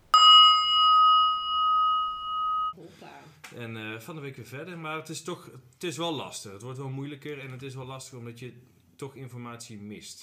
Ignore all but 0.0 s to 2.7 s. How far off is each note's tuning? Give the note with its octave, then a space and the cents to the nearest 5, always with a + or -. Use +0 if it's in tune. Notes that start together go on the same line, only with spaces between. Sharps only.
D#6 +20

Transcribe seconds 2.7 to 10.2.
Hoppa. En eh, van de week weer verder. Maar het is toch, het is wel lastig. Het wordt wel moeilijker en het is wel lastig omdat je toch informatie mist.